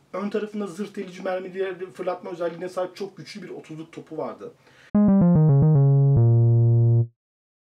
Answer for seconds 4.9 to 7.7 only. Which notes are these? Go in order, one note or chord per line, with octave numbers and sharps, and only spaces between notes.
G#3
G3
F3
D#3
C#3
D#3
C#3
A#2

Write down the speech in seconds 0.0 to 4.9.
Ön tarafında zırh delici mermileri fırlatma özelliğine sahip çok güçlü bir 30'luk topu vardı.